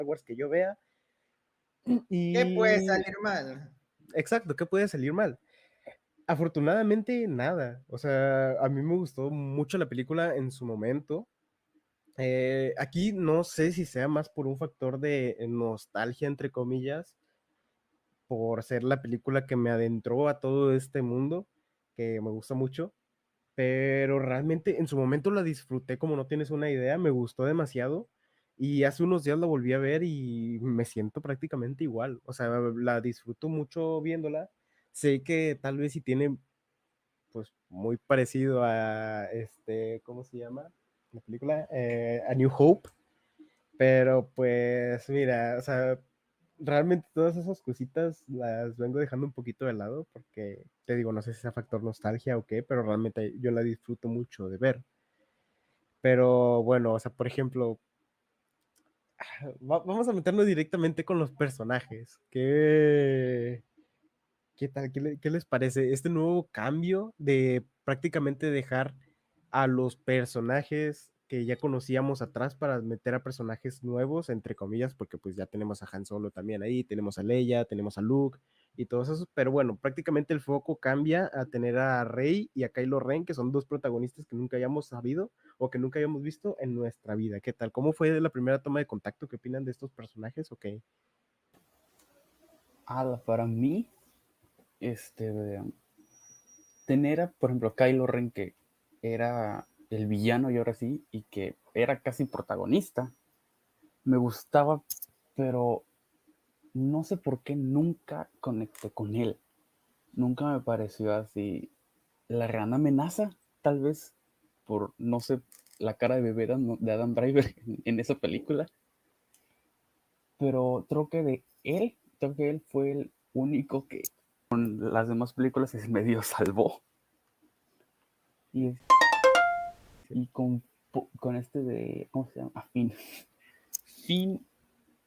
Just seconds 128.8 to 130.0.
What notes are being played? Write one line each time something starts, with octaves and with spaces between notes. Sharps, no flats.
C6
A#5
A5
C5
F5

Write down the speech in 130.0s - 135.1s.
y con con este de, ¿cómo se llama? Finn. Finn